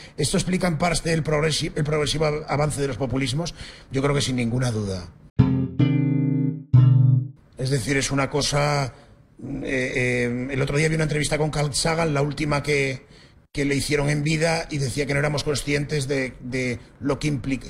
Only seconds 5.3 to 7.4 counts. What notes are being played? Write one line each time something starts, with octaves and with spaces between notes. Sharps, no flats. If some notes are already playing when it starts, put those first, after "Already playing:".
F2 C3 G#3
C3 D#3 D4
B2 D3